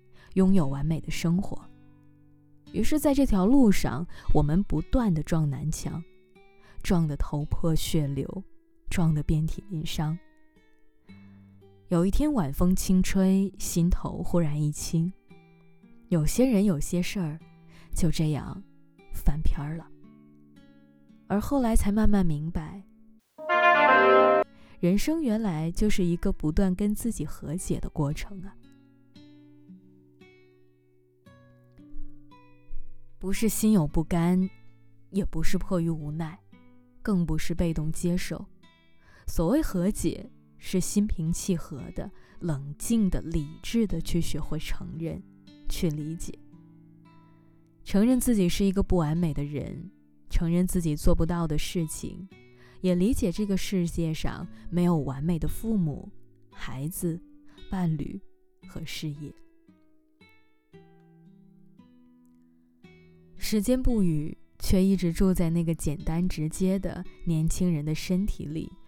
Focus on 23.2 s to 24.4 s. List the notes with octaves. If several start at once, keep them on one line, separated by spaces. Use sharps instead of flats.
D#4
F4
A#3
F4
D#3 D4
G2 C4
D#4
A#3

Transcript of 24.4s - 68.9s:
人生原来就是一个不断跟自己和解的过程啊！不是心有不甘，也不是迫于无奈，更不是被动接受。所谓和解，是心平气和的、冷静的、理智的去学会承认，去理解。承认自己是一个不完美的人，承认自己做不到的事情，也理解这个世界上没有完美的父母、孩子、伴侣和事业。时间不语，却一直住在那个简单直接的年轻人的身体里，